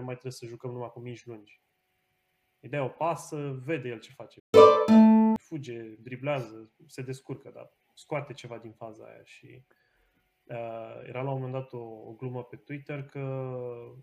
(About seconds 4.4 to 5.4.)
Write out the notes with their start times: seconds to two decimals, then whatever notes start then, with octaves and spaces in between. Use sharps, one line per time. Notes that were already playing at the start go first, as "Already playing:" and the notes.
4.54 A4 B4 C5 D5
4.88 A3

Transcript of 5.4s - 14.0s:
Fuge, driblează, se descurcă, dar scoate ceva din faza aia și uh, era la un moment dat o, o glumă pe Twitter că